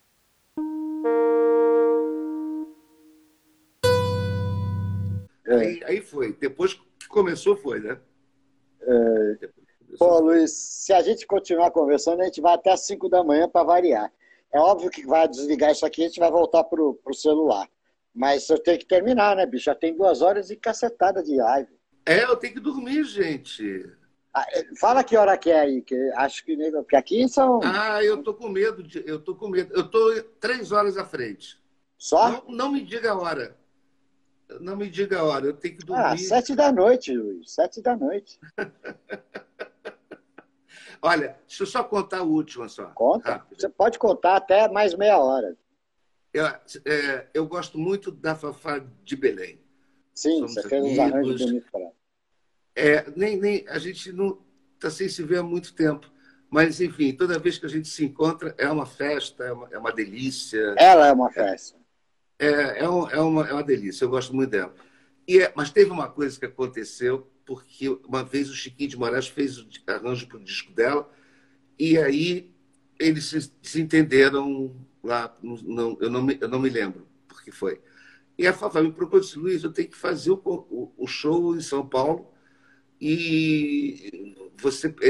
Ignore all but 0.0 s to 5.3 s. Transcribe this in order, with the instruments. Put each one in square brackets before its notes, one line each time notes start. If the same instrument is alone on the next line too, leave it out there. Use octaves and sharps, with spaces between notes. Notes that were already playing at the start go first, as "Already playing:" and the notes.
[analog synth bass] D#4
[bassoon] A#3
[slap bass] G2 A#2 E3 [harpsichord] B4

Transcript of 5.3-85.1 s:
É. Aí, aí foi. Depois que começou, foi, né? É... Pô, Luiz, se a gente continuar conversando, a gente vai até as 5 da manhã para variar. É óbvio que vai desligar isso aqui e a gente vai voltar pro, pro celular. Mas eu tenho que terminar, né, bicho? Já tem duas horas e cacetada de live. É, eu tenho que dormir, gente. Ah, é, fala que hora que é aí, que acho que porque aqui são. Ah, eu tô com medo de, eu tô com medo. Eu tô três horas à frente. Só? Não, não me diga a hora. Não me diga a hora. Eu tenho que dormir. Ah, sete da noite, Luiz. Sete da noite. Olha, deixa eu só contar a última só. Conta. Rápido. Você pode contar até mais meia hora. Eu, é, eu gosto muito da Fafá de Belém. Sim, Somos você fez uns arranjos bonitos para ela. É, nem, nem, a gente não está sem se ver há muito tempo. Mas, enfim, toda vez que a gente se encontra, é uma festa, é uma, é uma delícia. Ela é uma festa. É, é, é, um, é, uma, é uma delícia, eu gosto muito dela. E é, mas teve uma coisa que aconteceu, porque uma vez o Chiquinho de Moraes fez o arranjo para o disco dela, e aí eles se, se entenderam lá, não, eu, não me, eu não me lembro porque foi. E a Fafá me procurou e disse, Luiz, eu tenho que fazer o, o, o show em São Paulo e você,